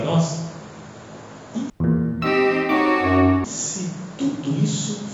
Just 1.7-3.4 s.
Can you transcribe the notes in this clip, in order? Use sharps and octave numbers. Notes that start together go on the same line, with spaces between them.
E2 A#2
C4 D#4 G4 E6
D#4 F#4 A4 C#5 D6
F#2